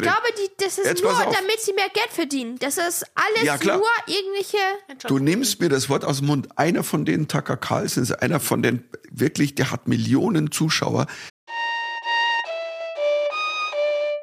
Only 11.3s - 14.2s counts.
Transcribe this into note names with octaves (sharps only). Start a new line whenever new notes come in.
A#5
A#5
E5
D5
D#6
D5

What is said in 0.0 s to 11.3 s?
glaube, die, das ist Jetzt nur, damit sie mehr Geld verdienen. Das ist alles Ja, klar. nur irgendwelche. Du nimmst mir das Wort aus dem Mund. Einer von denen, Tucker Carlson, ist einer von den, wirklich, der hat Millionen Zuschauer.